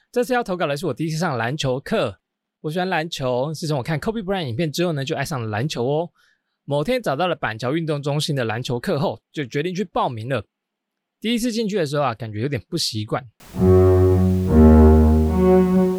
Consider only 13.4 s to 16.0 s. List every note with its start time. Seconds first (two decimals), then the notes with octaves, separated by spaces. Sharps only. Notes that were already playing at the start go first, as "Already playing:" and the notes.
13.56 F#2
14.49 D#2
15.28 F#3